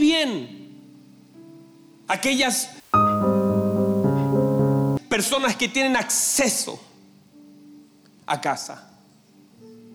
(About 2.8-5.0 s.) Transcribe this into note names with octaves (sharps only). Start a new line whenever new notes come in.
G#2 D#6
G3 C4
G#2
G3 C4
C#3
G#3 C4
C#3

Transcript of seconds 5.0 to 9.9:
personas que tienen acceso a casa.